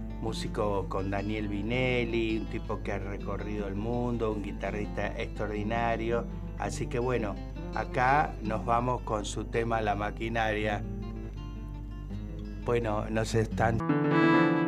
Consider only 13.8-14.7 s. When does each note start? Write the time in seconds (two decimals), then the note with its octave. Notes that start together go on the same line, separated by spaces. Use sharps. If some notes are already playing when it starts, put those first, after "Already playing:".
Already playing: E3
13.89 D3
14.04 D3
14.11 E3 E4
14.23 E3
14.33 D3 F3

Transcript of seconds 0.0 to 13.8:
músico con Daniel Vinelli, un tipo que ha recorrido el mundo, un guitarrista extraordinario. Así que bueno, acá nos vamos con su tema La maquinaria. Bueno, nos están